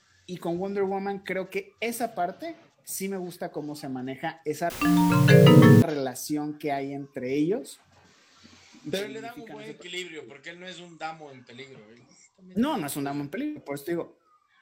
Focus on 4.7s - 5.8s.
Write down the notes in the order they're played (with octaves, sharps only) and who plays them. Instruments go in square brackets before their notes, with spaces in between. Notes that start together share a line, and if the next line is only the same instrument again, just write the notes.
[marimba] F3 D4
A#5
A#2 C#3 C6
D3 F3 G#4 A#4 C5 D5
C3 A#3 B3 D#4 A4 B4
A2 F#3 A#3 G#4 E6 A6